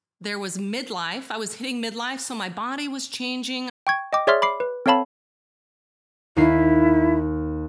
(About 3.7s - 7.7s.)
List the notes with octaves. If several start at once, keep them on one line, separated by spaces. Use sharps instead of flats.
G5 C#6 G#6
D#5 G5 D6
G#4 C#5 D5 E5 C6 F6
B5 D6 C7
B4
C4 A4 C#5 F5 A5 B5
D#2 D#4 E4 C7